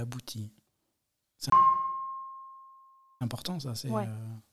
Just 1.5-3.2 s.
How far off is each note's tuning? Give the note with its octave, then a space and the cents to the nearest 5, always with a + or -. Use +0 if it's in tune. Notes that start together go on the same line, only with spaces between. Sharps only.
C6 +35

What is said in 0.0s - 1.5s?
abouti. C'est